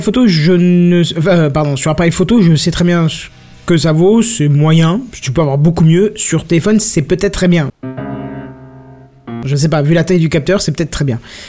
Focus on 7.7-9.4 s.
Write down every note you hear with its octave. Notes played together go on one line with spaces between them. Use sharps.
C3
C#2 C#3
C3
A#2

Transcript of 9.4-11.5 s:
Je sais pas, vu la taille du capteur, c'est peut-être très bien.